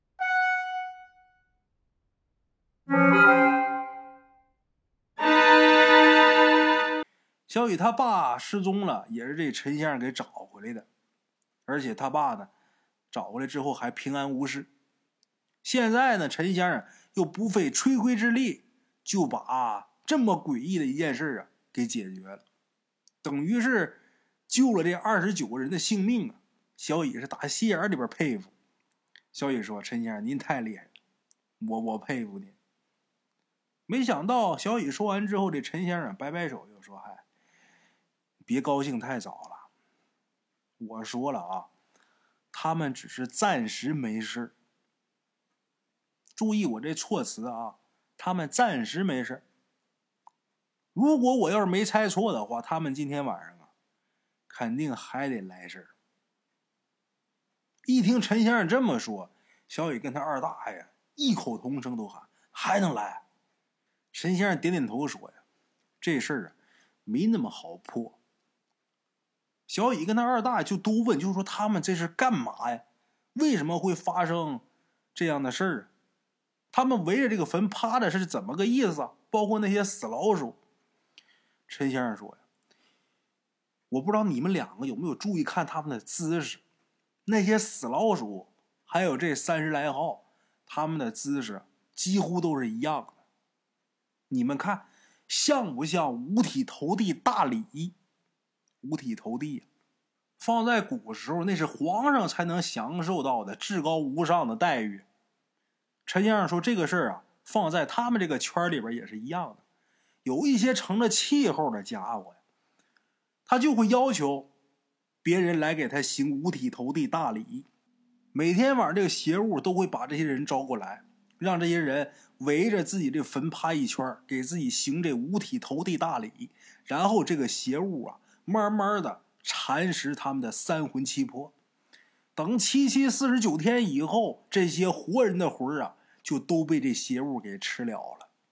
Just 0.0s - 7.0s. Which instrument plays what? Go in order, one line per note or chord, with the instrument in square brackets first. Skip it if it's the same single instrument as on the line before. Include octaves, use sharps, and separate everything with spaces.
[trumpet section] F#5
[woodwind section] E3 F3 C#4
[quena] G4 [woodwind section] B5 D#6 F6
[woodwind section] C#4 C5 [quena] G5
[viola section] D#4 B4 A5 A#5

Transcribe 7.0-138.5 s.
小雨他爸失踪了，也是这陈先生给找回来的。而且他爸呢，找回来之后还平安无事。现在呢，陈先生又不费吹灰之力，就把这么诡异的一件事啊给解决了，等于是救了这二十九个人的性命啊！小乙是打心眼里边佩服。小乙说：“陈先生，您太厉害，我我佩服你。”没想到小乙说完之后，这陈先生摆摆手就说：“嗨，别高兴太早了。”我说了啊，他们只是暂时没事注意我这措辞啊，他们暂时没事如果我要是没猜错的话，他们今天晚上啊，肯定还得来事一听陈先生这么说，小雨跟他二大爷异口同声都喊：“还能来？”陈先生点点头说：“呀，这事儿啊，没那么好破。”小乙跟他二大就都问，就说他们这是干嘛呀？为什么会发生这样的事儿？他们围着这个坟趴着是怎么个意思？包括那些死老鼠。陈先生说呀：“我不知道你们两个有没有注意看他们的姿势，那些死老鼠还有这三十来号，他们的姿势几乎都是一样的。你们看像不像五体投地大礼？”五体投地，放在古时候那是皇上才能享受到的至高无上的待遇。陈先生说这个事儿啊，放在他们这个圈里边也是一样的。有一些成了气候的家伙呀，他就会要求别人来给他行五体投地大礼。每天晚上，这个邪物都会把这些人招过来，让这些人围着自己这坟趴一圈，给自己行这五体投地大礼。然后这个邪物啊。慢慢的蚕食他们的三魂七魄，等七七四十九天以后，这些活人的魂啊，就都被这邪物给吃了了。